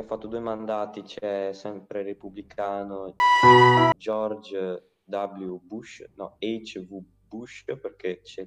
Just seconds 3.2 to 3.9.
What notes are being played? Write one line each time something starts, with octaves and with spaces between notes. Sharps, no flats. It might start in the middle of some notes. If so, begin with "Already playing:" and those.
Already playing: B5
B2
E4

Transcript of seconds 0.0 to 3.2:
ha fatto due mandati c'è sempre il repubblicano